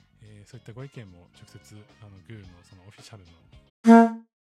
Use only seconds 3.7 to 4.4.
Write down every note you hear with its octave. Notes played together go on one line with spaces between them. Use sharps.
A#3